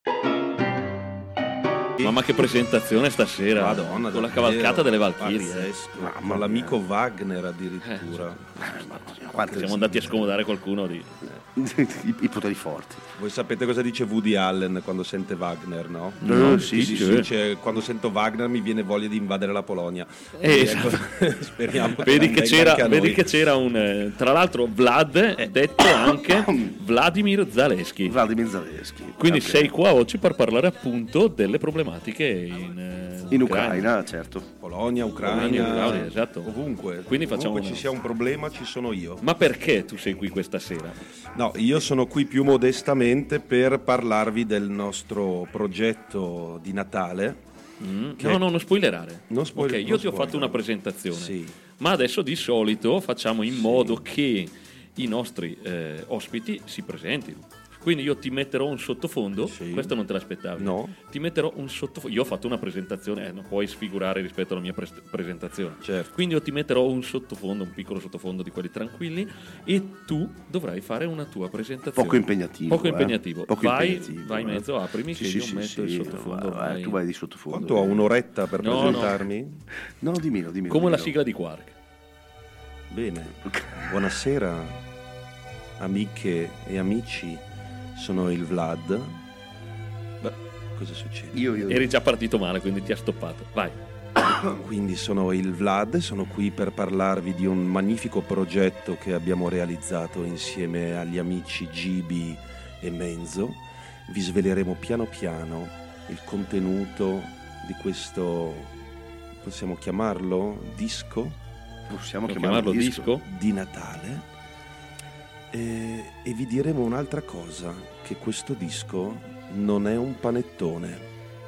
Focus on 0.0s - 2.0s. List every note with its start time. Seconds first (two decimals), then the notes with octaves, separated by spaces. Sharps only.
0.07 G#4 B4 A5 A#5
0.23 A#3 C#4 F4 D#5 E5
0.58 B2 G3 C4 G4
0.77 G2
1.37 C2 B2 C4 D#5 F#5
1.64 D3 F#4 G4 C#5 D#5 A#5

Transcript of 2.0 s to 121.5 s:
Mamma che presentazione stasera, Madonna, con la cavalcata delle Valchirie. eh. Mamma Con l'amico mia. Wagner addirittura. Quante- Siamo andati a scomodare qualcuno di... I, i poteri forti. Voi sapete cosa dice Woody Allen quando sente Wagner, no? No, sì, dice? sì, sì. Dice, quando sento Wagner mi viene voglia di invadere la Polonia. Eh, Ecco, speriamo Vedi che, c'era, vedi che c'era un... eh, Tra l'altro Vlad, detto anche Vladimir Zaleschi. Vladimir Zaleschi. Quindi Ok. sei qua oggi per parlare appunto delle problematiche in, eh, In Ucraina, certo. Polonia, Ucraina, Polonia, Ucraina, esatto. ovunque. Quindi facciamo Ovunque una- ci sia un problema ci sono io. Ma perché tu sei qui questa sera? No, io sono qui più modestamente per parlarvi del nostro progetto di Natale. Mm? No, no, non spoilerare. Non spoiler- Ok, io non ti ho fatto spoiler. una presentazione. Sì. Ma adesso di solito facciamo in modo che i nostri eh, ospiti si presentino. Quindi io ti metterò un sottofondo, Sì. questo non te l'aspettavi. No. Ti metterò un sottofondo. Io ho fatto una presentazione, eh, non puoi sfigurare rispetto alla mia pres- presentazione. Certo. Quindi io ti metterò un sottofondo, un piccolo sottofondo di quelli tranquilli e tu dovrai fare una tua presentazione. Poco impegnativo. Poco eh. impegnativo. Poco vai, impegnativo, vai in eh. mezzo, aprimi Sì, che sì, io sì, metto il sottofondo. vai, vai. tu vai di sottofondo. Quanto ho? Un'oretta per No, no. presentarmi? No, dimmi, no, dimmi. Come la dimmi. sigla di Quark. Bene, buonasera amiche e amici, sono il Vlad. Beh, cosa succede? Io, io. Eri già partito male, quindi ti ha stoppato. Vai. Quindi sono il Vlad, sono qui per parlarvi di un magnifico progetto che abbiamo realizzato insieme agli amici Gibi e Menzo. Vi sveleremo piano piano il contenuto di questo, possiamo chiamarlo, disco Possiamo chiamarlo, chiamarlo disco? di Natale e, e vi diremo un'altra cosa, che questo disco non è un panettone.